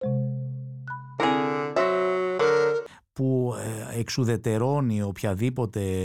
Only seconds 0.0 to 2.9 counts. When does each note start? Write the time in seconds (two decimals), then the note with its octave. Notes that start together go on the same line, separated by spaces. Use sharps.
0.01 C3 G#3 C5
0.88 B5 F#6
1.20 D3 C4 E4 G#4 A#4
1.76 F#3 F#4 C5 E5
2.39 D3 F#3 A#4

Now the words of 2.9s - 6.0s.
που ε, εξουδετερώνει οποιαδήποτε